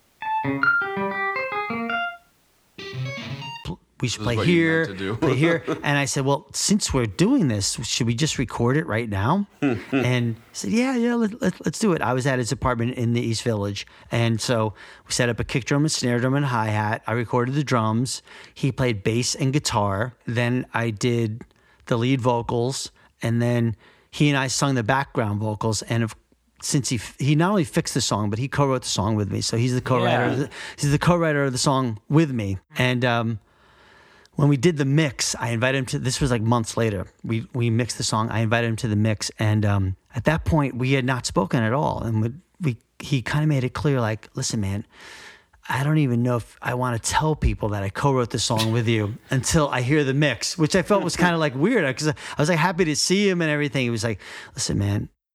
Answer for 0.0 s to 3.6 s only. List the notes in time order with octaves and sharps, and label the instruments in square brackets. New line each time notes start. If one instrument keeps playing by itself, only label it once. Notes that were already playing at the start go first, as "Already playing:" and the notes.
[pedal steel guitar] A5
C#3
F6
G4
G3
G4
C5
G#4
A#3
F5
[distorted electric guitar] G4
C3
C#5
A#3 E4
C#3
A#5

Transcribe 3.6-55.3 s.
Pl- we should play here, meant to do. play here. And I said, "Well, since we're doing this, should we just record it right now?" and he said, "Yeah, yeah, let, let, let's do it." I was at his apartment in the East Village, and so we set up a kick drum, and snare drum, and hi hat. I recorded the drums. He played bass and guitar. Then I did the lead vocals, and then he and I sung the background vocals. And of since he he not only fixed the song, but he co-wrote the song with me. So he's the co-writer. Yeah. Of the, he's the co-writer of the song with me. And um, when we did the mix, I invited him to. This was like months later. We we mixed the song. I invited him to the mix, and um, at that point, we had not spoken at all. And we, we he kind of made it clear, like, listen, man. I don't even know if I want to tell people that I co-wrote the song with you until I hear the mix, which I felt was kind of like weird because I was like happy to see him and everything. He was like, "Listen, man,